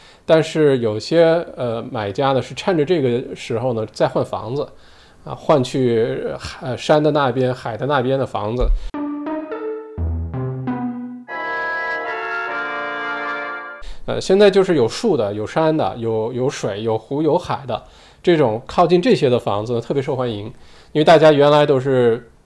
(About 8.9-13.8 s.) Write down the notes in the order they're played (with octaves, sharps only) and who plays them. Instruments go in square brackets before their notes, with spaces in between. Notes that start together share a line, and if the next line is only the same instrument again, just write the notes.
[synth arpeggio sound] D4
D#4
A4
E2
C3
B3
[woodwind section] D#2 D#3 F3 E5 G#5 B5
F#4 A4 F5 G#5 A#5 F6
D3 F3 A#3 D5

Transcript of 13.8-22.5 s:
呃，现在就是有树的、有山的、有有水、有湖、有海的。这种靠近这些的房子特别受欢迎，因为大家原来都是，